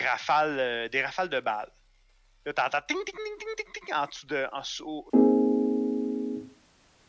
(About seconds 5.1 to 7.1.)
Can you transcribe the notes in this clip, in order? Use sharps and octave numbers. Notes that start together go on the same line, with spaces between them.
A#3 C4 D#4 G#4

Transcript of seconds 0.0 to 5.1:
rafales, euh, des rafales de balles. Là, t'entends ting, ting, ting, ting, ting, ting, en dessous de, en sous,